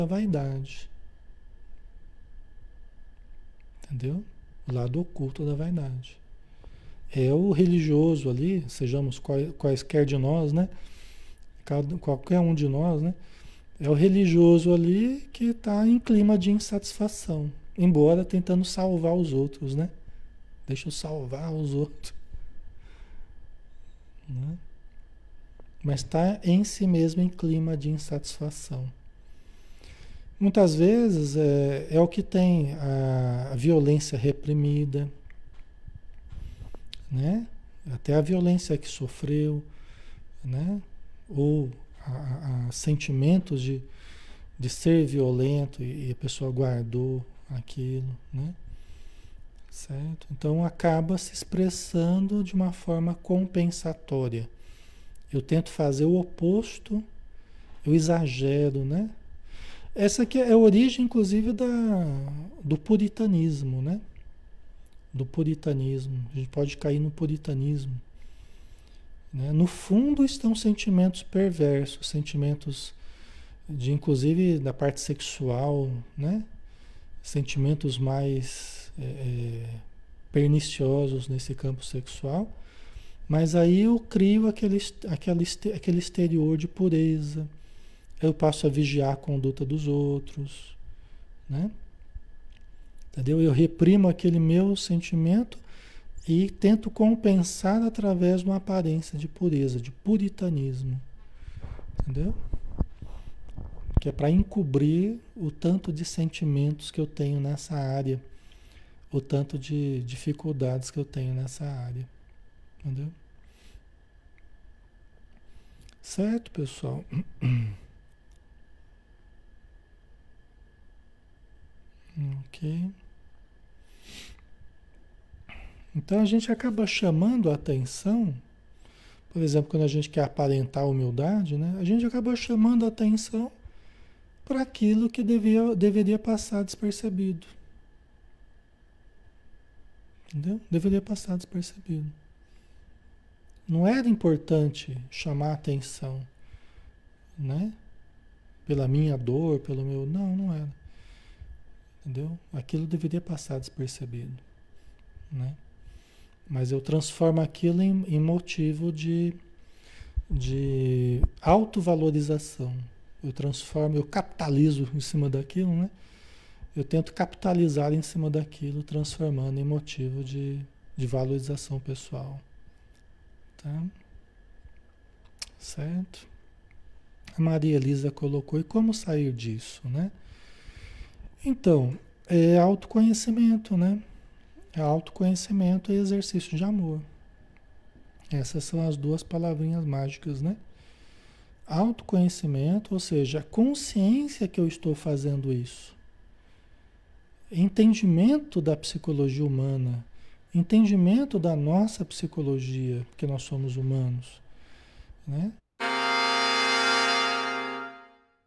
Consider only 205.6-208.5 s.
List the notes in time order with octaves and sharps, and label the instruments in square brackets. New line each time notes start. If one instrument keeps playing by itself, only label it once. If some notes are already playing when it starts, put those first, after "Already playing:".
[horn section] C3 A#3 G#4 F5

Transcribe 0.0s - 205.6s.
vaidade. Entendeu? O lado oculto da vaidade. É o religioso ali, sejamos quaisquer de nós, né? qualquer um de nós, né? É o religioso ali que está em clima de insatisfação, embora tentando salvar os outros, né? Deixa eu salvar os outros. Né? Mas está em si mesmo em clima de insatisfação. Muitas vezes é, é o que tem a, a violência reprimida, né? Até a violência que sofreu, né? Ou a, a sentimentos de, de ser violento e, e a pessoa guardou aquilo, né? Certo? Então acaba se expressando de uma forma compensatória. Eu tento fazer o oposto, eu exagero, né? Essa aqui é a origem, inclusive, da, do puritanismo, né? Do puritanismo. A gente pode cair no puritanismo. Né? No fundo estão sentimentos perversos, sentimentos de, inclusive, da parte sexual, né? Sentimentos mais é, é perniciosos nesse campo sexual. Mas aí eu crio aquele, aquele, aquele exterior de pureza eu passo a vigiar a conduta dos outros, né? Entendeu? Eu reprimo aquele meu sentimento e tento compensar através de uma aparência de pureza, de puritanismo. Entendeu? Que é para encobrir o tanto de sentimentos que eu tenho nessa área, o tanto de dificuldades que eu tenho nessa área. Entendeu? Certo, pessoal? Ok. Então a gente acaba chamando a atenção, por exemplo, quando a gente quer aparentar humildade, né? A gente acaba chamando a atenção para aquilo que devia, deveria passar despercebido. Entendeu? Deveria passar despercebido. Não era importante chamar atenção, né? Pela minha dor, pelo meu. Não, não era. Entendeu? Aquilo deveria passar despercebido. Né? Mas eu transformo aquilo em, em motivo de, de autovalorização. Eu transformo, eu capitalizo em cima daquilo, né? Eu tento capitalizar em cima daquilo, transformando em motivo de, de valorização pessoal. Tá? Certo? A Maria Elisa colocou, e como sair disso, né? Então, é autoconhecimento, né? É autoconhecimento e exercício de amor. Essas são as duas palavrinhas mágicas, né? Autoconhecimento, ou seja, a consciência que eu estou fazendo isso. Entendimento da psicologia humana, entendimento da nossa psicologia, porque nós somos humanos. Né?